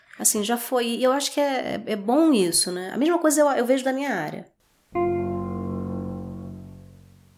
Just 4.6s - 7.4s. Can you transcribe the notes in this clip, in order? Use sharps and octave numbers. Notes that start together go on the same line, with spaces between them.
F#1 F4